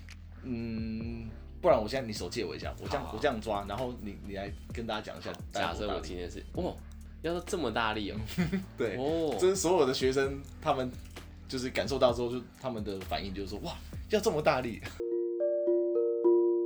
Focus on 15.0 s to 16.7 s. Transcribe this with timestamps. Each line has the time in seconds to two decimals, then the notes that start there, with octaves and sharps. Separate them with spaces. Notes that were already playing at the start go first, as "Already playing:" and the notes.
Already playing: F4 A#4
15.11 F4
15.40 D5
15.67 F4
15.95 A#4
16.24 F4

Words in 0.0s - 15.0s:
嗯，不然我现在你手借我一下，我这样好我这样抓，然后你你来跟大家讲一下大概假设大力我今天是哇，要是这么大力哦，对，哦，这是所有的学生他们就是感受到之后，就他们的反应就是说，哇，要这么大力？